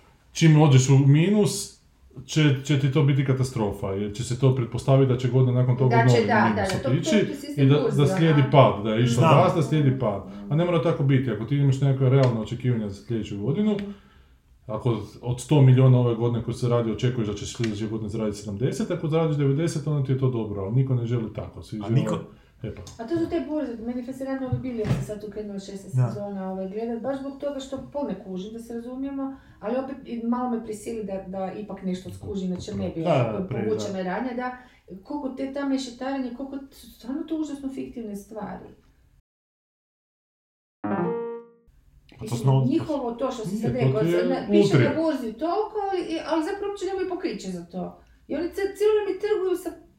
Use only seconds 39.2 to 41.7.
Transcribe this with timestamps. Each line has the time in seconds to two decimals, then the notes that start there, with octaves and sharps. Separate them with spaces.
40.84 G#2
40.91 G3
40.98 F3
41.05 A#3